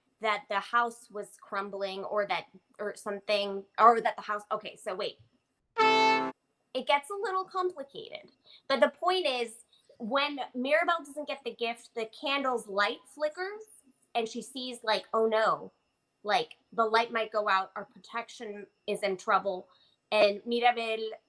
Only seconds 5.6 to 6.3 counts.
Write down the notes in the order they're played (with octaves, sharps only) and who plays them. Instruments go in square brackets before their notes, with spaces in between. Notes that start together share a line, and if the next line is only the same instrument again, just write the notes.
[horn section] C3 E3 A3 A4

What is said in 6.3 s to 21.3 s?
it gets a little complicated. But the point is, when Mirabel doesn't get the gift, the candle's light flickers, and she sees like, oh no, like the light might go out, our protection is in trouble, and Mirabel